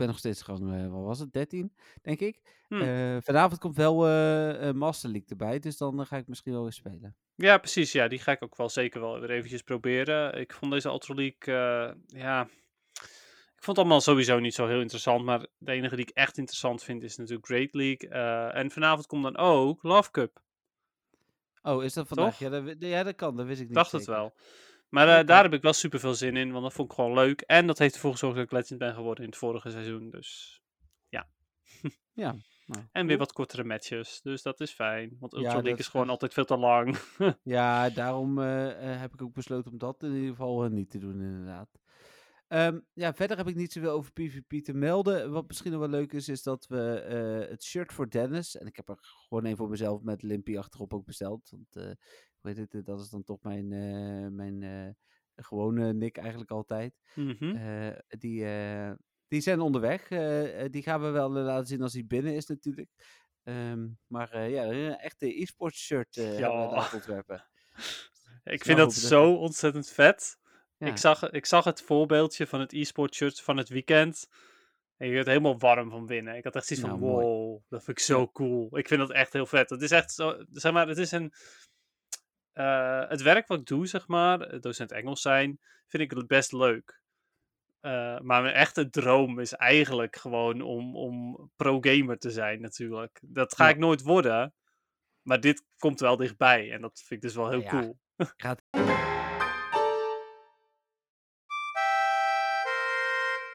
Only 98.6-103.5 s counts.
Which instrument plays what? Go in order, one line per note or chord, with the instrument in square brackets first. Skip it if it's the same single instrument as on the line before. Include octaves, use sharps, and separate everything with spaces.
[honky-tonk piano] G#2 G3 B3 C#4
A#1 D#2 C5 G#6 C7
C6 D#6 G6 A6 D7
A4 D5 A5 A#5
[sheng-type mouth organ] D6
E5 G5
A#4 C5 C6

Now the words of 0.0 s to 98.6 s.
ben nog steeds gewoon, eh, wat was het, 13, denk ik. Hm. Eh, vanavond komt wel eh eh, Master League erbij, dus dan eh, ga ik misschien wel eens spelen. Ja, precies. Ja, die ga ik ook wel zeker wel weer eventjes proberen. Ik vond deze Ultra League, eh, ja... Ik vond het allemaal sowieso niet zo heel interessant, maar de enige die ik echt interessant vind is natuurlijk Great League. Eh, en vanavond komt dan ook Love Cup. Oh, is dat vandaag? Ja dat, ja, dat kan, dat wist ik niet dacht het wel. Maar eh, daar heb ik wel super veel zin in, want dat vond ik gewoon leuk. En dat heeft ervoor gezorgd dat ik legend ben geworden in het vorige seizoen. Dus Ja. Nou, En weer wat kortere matches. Dus dat is fijn. Want Ja, Ultra League is gewoon echt- altijd veel te lang. Ja, daarom eh, heb ik ook besloten om dat in ieder geval niet te doen, inderdaad. Ehm, ja, verder heb ik niet zoveel over PvP te melden. Wat misschien nog wel leuk is, is dat we eh, het shirt voor Dennis, en ik heb er gewoon een voor mezelf met Limpy achterop ook besteld. Want, eh, hoe heet het, eh, dat is dan toch mijn, eh, mijn eh, gewone nick eigenlijk altijd. Mhm. Eh, die, eh, die zijn onderweg. Eh, eh, die gaan we wel eh, laten zien als hij binnen is natuurlijk. Ehm, maar eh, ja, een echte e-sports shirt eh hebben we Ja. ontwerpen. Ik vind dat zo ontzettend vet. Ja. Ik, zag, ik zag het voorbeeldje van het e-sport shirt van het weekend. En je werd helemaal warm van binnen. Ik had echt zoiets van, Nou, mooi. wow, dat vind ik zo cool. Ik vind dat echt heel vet. Het is echt zo, zeg maar, het is een... eh, het werk wat ik doe, zeg maar, docent Engels zijn, vind ik best leuk. Eh, maar mijn echte droom is eigenlijk gewoon om, om pro-gamer te zijn, natuurlijk. Dat ga Ja. ik nooit worden. Maar dit komt wel dichtbij. En dat vind ik dus wel heel Ja, cool. Gaat